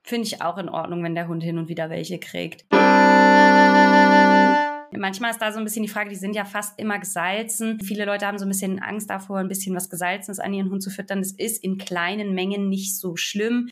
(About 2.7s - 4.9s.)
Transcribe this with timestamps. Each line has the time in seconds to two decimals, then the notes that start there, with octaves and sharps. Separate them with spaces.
2.73 G3 C4 D4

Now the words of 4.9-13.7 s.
Manchmal ist da so ein bisschen die Frage, die sind ja fast immer gesalzen. Viele Leute haben so ein bisschen Angst davor, ein bisschen was Gesalzenes an ihren Hund zu füttern. Das ist in kleinen Mengen nicht so schlimm.